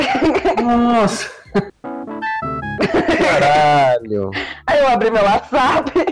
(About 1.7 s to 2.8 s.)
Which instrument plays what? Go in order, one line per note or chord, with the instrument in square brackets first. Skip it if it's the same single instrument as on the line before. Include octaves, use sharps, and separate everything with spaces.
[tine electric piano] B3 C#4 E4
A3 D4 E4
[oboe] A5 [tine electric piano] G6 B6
[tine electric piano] D2 C3 A3 [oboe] E5
[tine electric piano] C#2 G#2 [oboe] G#5